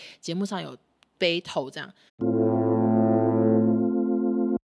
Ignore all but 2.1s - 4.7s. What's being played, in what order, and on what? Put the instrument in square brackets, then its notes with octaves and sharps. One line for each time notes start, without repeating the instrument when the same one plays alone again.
[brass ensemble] A2 [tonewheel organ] A3 C4 F4